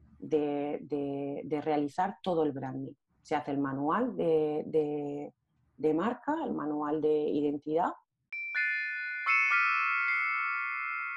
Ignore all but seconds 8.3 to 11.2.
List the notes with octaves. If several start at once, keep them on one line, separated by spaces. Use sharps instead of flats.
D7
F#6 A6 C7 D#7
C#6 E6 C7 C#7 D#7 E7
D6 F6 B6 D#7
C7